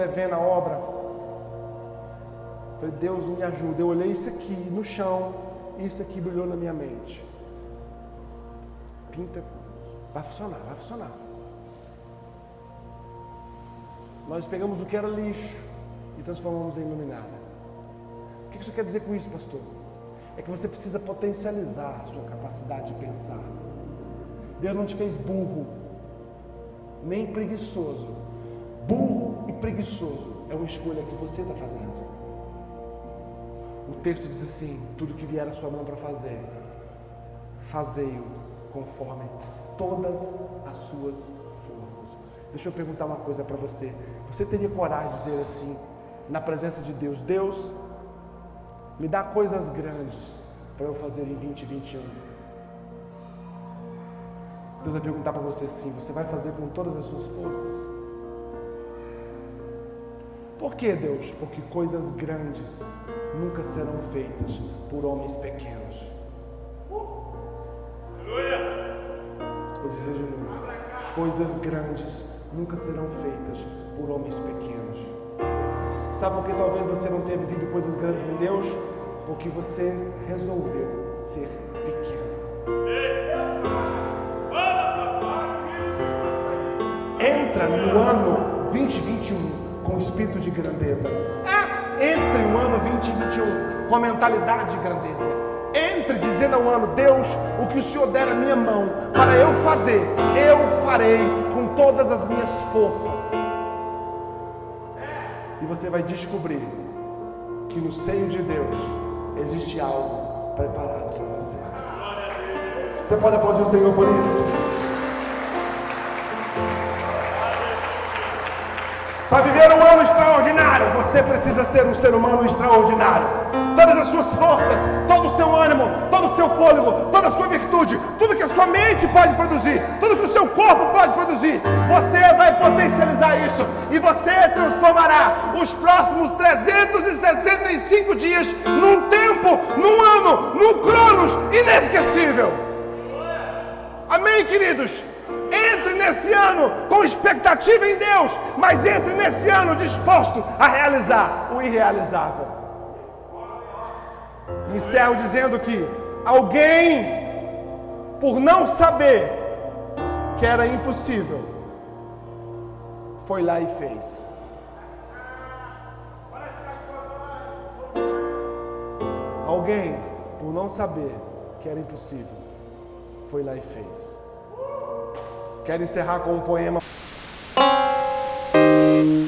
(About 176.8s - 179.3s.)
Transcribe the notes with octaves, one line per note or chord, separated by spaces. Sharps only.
C4 C#4
D#3 G4 C5 D#5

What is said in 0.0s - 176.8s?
devendo a obra. Falei, Deus me ajuda. Eu olhei isso aqui no chão, isso aqui brilhou na minha mente. Pinta, vai funcionar, vai funcionar. Nós pegamos o que era lixo e transformamos em iluminada. O que isso quer dizer com isso, pastor? É que você precisa potencializar a sua capacidade de pensar. Deus não te fez burro, nem preguiçoso. Burro e preguiçoso é uma escolha que você está fazendo. O texto diz assim: tudo que vier a sua mão para fazer, fazei-o conforme todas as suas forças. Deixa eu perguntar uma coisa para você. Você teria coragem de dizer assim, na presença de Deus: Deus, me dá coisas grandes para eu fazer em 2021. Deus vai perguntar para você sim, você vai fazer com todas as suas forças? Por que, Deus? Porque coisas grandes nunca serão feitas por homens pequenos. Vou dizer de novo. Coisas grandes nunca serão feitas por homens pequenos. Sabe por que talvez você não tenha vivido coisas grandes em Deus? Porque você resolveu ser pequeno. Entra no ano 2021 com o espírito de grandeza. É, entre o ano 2021 com a mentalidade de grandeza. Entre dizendo ao ano, Deus, o que o Senhor der à minha mão para eu fazer, eu farei com todas as minhas forças. E você vai descobrir que no seio de Deus existe algo preparado para você. Você pode aplaudir o Senhor por isso? Para viver um ano extraordinário, você precisa ser um ser humano extraordinário. Todas as suas forças, todo o seu ânimo, todo o seu fôlego, toda a sua virtude, tudo a sua mente pode produzir, tudo que o seu corpo pode produzir, você vai potencializar isso e você transformará os próximos 365 dias num tempo, num ano, num cronos inesquecível. Amém, queridos? Entre nesse ano com expectativa em Deus, mas entre nesse ano disposto a realizar o irrealizável. Encerro dizendo que alguém, por não saber que era impossível, foi lá e fez. Alguém, por não saber que era impossível, foi lá e fez. Quero encerrar com um poema